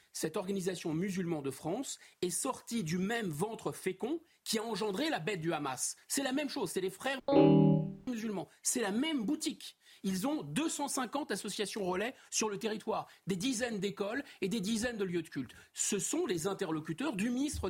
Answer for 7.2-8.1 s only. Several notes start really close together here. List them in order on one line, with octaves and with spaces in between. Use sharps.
C#4 D#3 G3